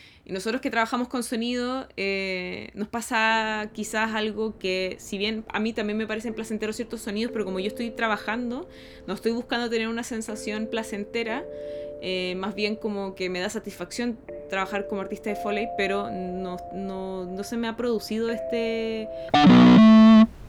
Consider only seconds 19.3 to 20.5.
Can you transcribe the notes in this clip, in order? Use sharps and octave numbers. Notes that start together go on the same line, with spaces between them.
D4 F#5
F#3 B3
A3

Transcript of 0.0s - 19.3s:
Y nosotros que trabajamos con sonido, eh, nos pasa quizás algo que, si bien a mí también me parecen placenteros ciertos sonidos, pero como yo estoy trabajando, no estoy buscando tener una sensación placentera, eh, más bien como que me da satisfacción trabajar como artista de Foley, pero no, no, no, se me ha producido este,